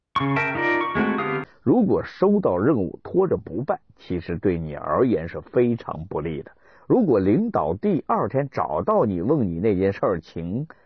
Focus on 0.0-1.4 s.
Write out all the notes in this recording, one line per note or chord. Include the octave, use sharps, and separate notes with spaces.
C#3 C#6
A#4 E5 G5 A5
D#4 F4 A#4 D5
C#6
G#3 A3 C4 F#4
D3 B3 G4 F5 D#6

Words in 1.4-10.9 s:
如果收到任务拖着不办，其实对你而言是非常不利的。如果领导第二天找到你，问你那件事情